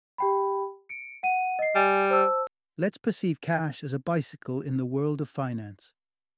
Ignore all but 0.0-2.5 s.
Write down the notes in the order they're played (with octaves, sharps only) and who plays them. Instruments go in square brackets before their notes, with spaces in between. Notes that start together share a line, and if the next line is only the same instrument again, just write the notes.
[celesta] G4 G5 B5
C#7 D7
F#5 D#7
D#5 C7
[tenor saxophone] G3 [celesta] G#5
[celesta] C5 A5 E6